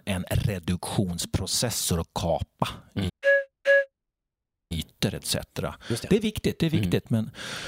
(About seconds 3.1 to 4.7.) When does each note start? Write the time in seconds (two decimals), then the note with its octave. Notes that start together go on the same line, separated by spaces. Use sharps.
3.24 C#5
3.66 C#5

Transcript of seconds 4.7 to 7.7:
ytor etc. Det. Det är viktigt, det är viktigt. Men,